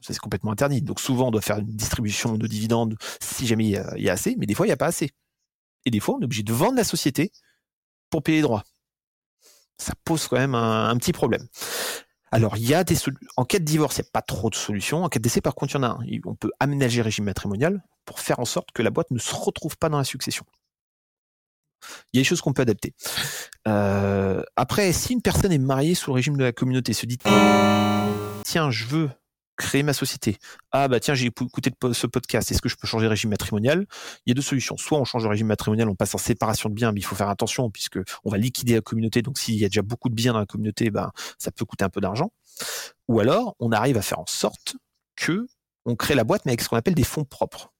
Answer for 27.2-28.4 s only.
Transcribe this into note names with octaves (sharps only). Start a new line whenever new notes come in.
G#2 G3